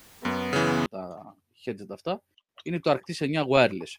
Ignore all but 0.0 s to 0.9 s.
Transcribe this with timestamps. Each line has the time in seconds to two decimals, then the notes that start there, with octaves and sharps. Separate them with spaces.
0.25 F#2 B3
0.53 C#3 E3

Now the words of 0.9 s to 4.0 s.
τα headset αυτά, είναι το Arctis 9 Wireless.